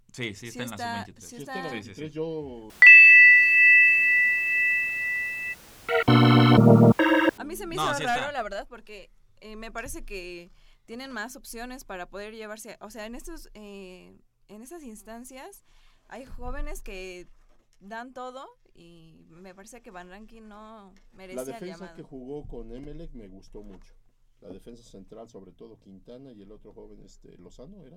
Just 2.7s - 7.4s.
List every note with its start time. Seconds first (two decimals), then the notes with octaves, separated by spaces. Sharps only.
2.82 B6 E7
5.89 A#4 E5 F#5
6.08 B2 A#3 D4 F#5 C6 E6
6.57 A#2 D#3 G3 A3 A#3
6.99 D#4 E4 C5 C#5 A#5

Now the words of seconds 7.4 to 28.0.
A mí se me No, hizo sí raro, está. la verdad, porque eh, me parece que tienen más opciones para poder llevarse, o sea, en estos, eh, en estas instancias hay jóvenes que dan todo y me parece que Van Rankin no La merecía el defensa llamado. que jugó con Emelec me gustó mucho. La defensa central, sobre todo Quintana y el otro joven, este Lozano, ¿era?